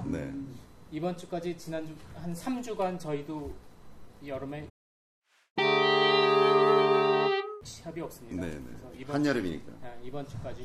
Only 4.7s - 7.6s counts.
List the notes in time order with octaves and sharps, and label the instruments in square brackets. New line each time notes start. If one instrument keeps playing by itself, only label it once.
[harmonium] D3 A3 A#5 [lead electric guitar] G4 [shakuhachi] G#4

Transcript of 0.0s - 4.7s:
네. 이번 주까지 지난주 한 3주간 저희도 여름에